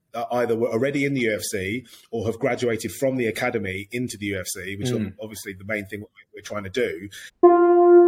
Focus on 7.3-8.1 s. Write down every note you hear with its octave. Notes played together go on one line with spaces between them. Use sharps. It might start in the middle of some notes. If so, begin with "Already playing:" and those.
F4